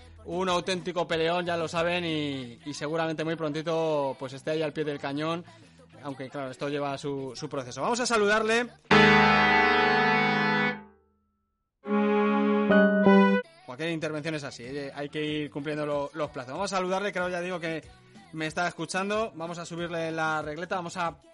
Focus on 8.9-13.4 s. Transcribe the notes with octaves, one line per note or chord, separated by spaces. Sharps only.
D#2 G#3 B3 A4
G#3 C#4
G3 D#5 F#6
G3 B4